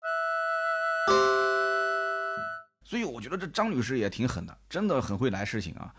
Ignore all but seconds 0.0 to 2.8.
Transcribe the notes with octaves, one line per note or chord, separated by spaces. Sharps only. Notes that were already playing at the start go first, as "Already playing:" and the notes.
E5 F#6
G4 C5